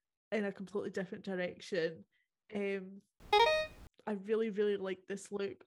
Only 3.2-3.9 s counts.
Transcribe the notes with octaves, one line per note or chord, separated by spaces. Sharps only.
G#4
A#4
D#5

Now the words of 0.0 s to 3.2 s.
in a completely different direction. Um,